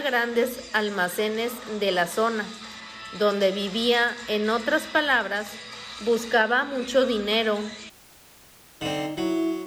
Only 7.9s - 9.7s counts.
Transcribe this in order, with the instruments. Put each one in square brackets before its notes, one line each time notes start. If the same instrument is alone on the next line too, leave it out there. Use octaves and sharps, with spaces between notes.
[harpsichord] D3 C4 [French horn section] D#4 D5
[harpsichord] F#3 [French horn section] E4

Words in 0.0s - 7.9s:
grandes almacenes de la zona donde vivía, en otras palabras, buscaba mucho dinero